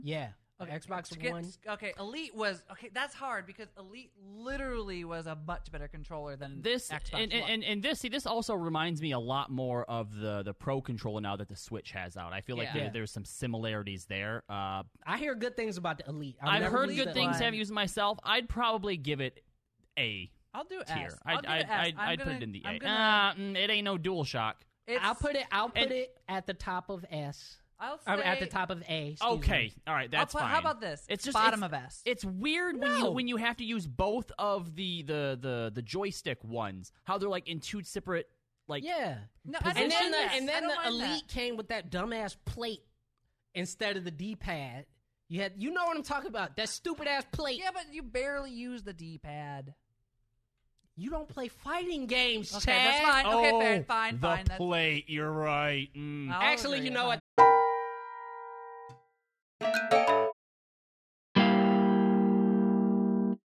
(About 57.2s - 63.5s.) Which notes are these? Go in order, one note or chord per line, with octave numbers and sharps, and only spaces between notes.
A#4 G5 B5
A3 A#3 E5
F#6 G6 D#7
A#3 A4 C#5 D#5 F5 G5
G2 G3 E5 B5
G3 A#3 E4 G4 F5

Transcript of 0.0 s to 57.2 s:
Yeah, Okay, Xbox skip- One. Okay, Elite was okay. That's hard because Elite literally was a much better controller than This Xbox and, One. and, and, and this see this also reminds me a lot more of the the Pro controller now that the Switch has out. I feel like Yeah. there, Yeah. there's some similarities there. Uh, I hear good things about the Elite. I've I've never heard used good the things. Elite. Haven't used it myself. I'd probably give it A I'll do tier. S. I'll I'd, give I'd, it S. I'd, I'm I'd put gonna- it in the I'm A. gonna- Ah, mm, it ain't no Dual Shock. it's- I'll put it. I'll put And- it at the top of S. I'll Or at the top of A. Okay, me. all right, that's put- fine. how about this? It's just Bottom it's- of S. It's weird when you when you have to use both of the the the the joystick ones. How they're like in two separate like Yeah. No, and then the and then the Elite that. came with that dumbass plate instead of the D pad. You had you know what I'm talking about? That stupid ass plate. Yeah, but you barely use the D-pad. You don't play fighting games, Okay, Chad. that's fine. Okay, oh, fair, fine, the fine. That's, plate. You're right. Mm. Actually, agree, you know what?